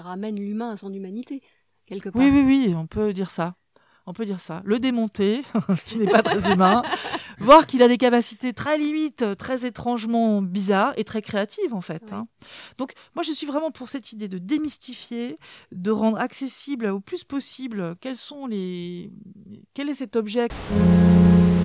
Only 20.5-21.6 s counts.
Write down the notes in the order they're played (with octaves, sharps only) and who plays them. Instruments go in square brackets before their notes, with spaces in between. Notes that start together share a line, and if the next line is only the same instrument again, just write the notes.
[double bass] F2 G#3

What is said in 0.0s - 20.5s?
ramène l'humain à son humanité, quelque part. Oui, oui, oui, on peut dire ça. On peut dire ça. Le démonter, ce qui n'est pas très humain, voir qu'il a des capacités très limites, très étrangement bizarres et très créatives en fait. Hein. Donc moi je suis vraiment pour cette idée de démystifier, de rendre accessible au plus possible quels sont les, quel est cet objet,